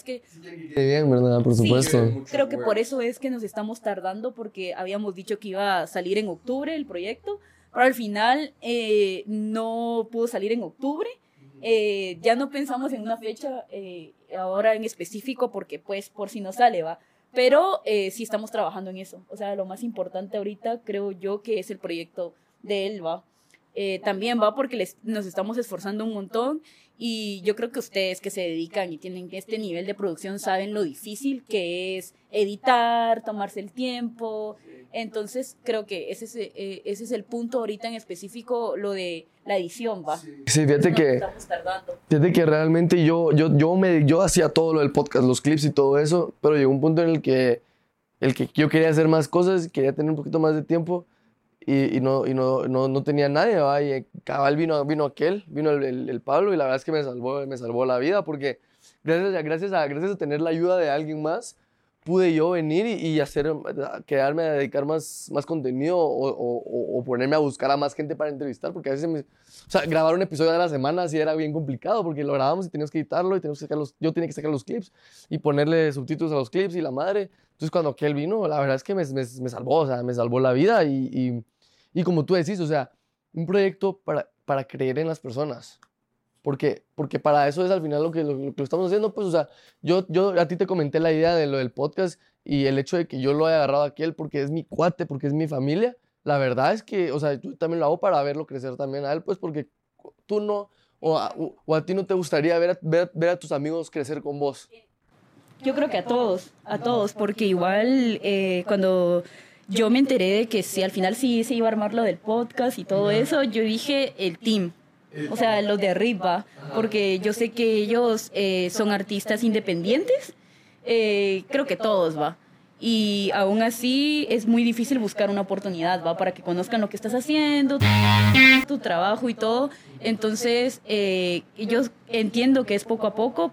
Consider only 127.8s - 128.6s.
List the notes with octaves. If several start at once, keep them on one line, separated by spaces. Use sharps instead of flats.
G#2
C4